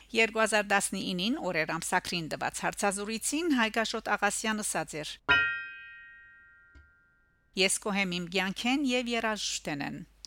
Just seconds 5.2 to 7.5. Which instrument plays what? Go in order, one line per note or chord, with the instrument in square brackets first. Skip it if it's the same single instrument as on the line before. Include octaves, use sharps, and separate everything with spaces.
[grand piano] F6 G6 A#6 D#7 F#7